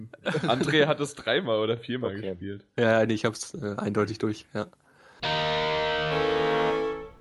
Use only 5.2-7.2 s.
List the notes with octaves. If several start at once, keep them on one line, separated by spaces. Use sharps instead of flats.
A#3 D#4
E3 C#4 A4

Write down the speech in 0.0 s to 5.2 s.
André hat es dreimal oder viermal okay. gespielt. Ja, nee, ich hab's äh, eindeutig durch, ja.